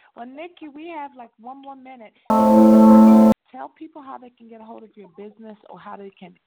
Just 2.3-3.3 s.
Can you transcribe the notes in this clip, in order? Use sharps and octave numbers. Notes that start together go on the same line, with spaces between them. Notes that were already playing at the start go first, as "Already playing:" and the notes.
Already playing: A3 C4 D#5
A2
A2
A3
C4
D3 D5